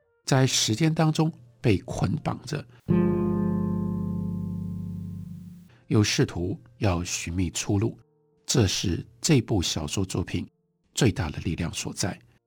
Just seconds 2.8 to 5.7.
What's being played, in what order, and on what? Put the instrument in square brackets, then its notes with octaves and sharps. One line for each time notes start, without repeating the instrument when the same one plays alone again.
[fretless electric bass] G1 F3 G#3